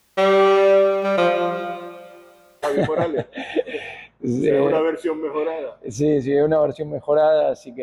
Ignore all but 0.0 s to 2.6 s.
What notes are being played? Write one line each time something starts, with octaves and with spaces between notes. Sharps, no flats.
G3
G3
F3